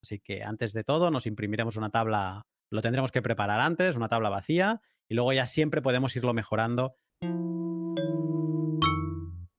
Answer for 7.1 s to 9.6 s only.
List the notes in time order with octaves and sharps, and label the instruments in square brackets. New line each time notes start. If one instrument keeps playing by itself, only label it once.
[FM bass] F3 [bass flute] E4
[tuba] D#3 [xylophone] C#5
[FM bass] F2 [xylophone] C#6 E6 C#7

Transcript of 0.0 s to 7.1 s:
Así que antes de todo nos imprimiremos una tabla, lo tendremos que preparar antes, una tabla vacía, y luego ya siempre podemos irlo mejorando